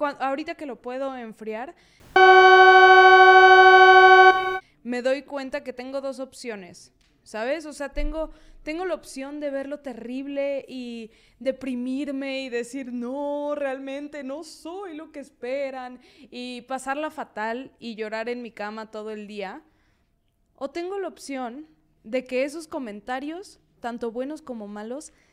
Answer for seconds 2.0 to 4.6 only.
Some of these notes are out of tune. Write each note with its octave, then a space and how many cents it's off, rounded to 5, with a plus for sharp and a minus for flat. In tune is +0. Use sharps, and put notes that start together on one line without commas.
F#4 +10 F#5 +40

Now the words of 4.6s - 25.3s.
me doy cuenta que tengo dos opciones. ¿Sabes? O sea, tengo, tengo la opción de ver lo terrible y deprimirme y decir, no, realmente no soy lo que esperan y pasarla fatal y llorar en mi cama todo el día. O tengo la opción de que esos comentarios, tanto buenos como malos,